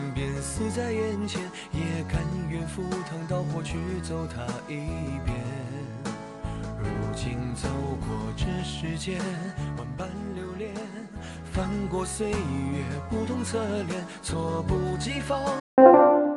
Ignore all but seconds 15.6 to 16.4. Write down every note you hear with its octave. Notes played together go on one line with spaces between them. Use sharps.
C4
F4
D4